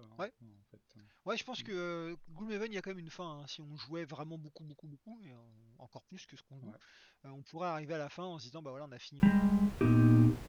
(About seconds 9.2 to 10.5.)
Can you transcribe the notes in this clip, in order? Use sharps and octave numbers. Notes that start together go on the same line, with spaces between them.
G3 G#3
A#2 C#3 B3 D#4 G4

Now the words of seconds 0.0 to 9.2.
hein, Ouais. En fait. Ouais, je pense Mm. que euh, Gloomhaven, il y a quand même une fin. hein. Si on jouait vraiment beaucoup, beaucoup, beaucoup, et encore plus que ce qu'on joue, Ouais. euh, on pourrait arriver à la fin en se disant, bah voilà, on a fini